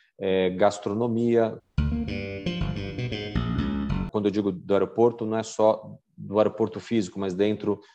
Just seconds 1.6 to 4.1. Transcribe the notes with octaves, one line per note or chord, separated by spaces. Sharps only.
D2
A#3
G2
F3
G1
G2
B2
G#2
A#1
C#2
F#1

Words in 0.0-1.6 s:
é, gastronomia.